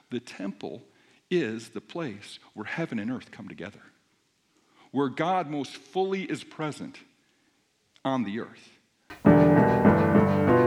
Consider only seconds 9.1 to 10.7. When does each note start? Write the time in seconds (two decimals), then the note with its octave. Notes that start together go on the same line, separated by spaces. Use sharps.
9.25 E1 E2 D3 G3 D4
9.56 C2 B2 G3
9.85 G1 G2 E3 A3 D4
10.14 G1 G2 D3
10.47 B2 B3 F4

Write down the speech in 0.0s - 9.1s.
The temple is the place where heaven and earth come together, where God most fully is present on the earth.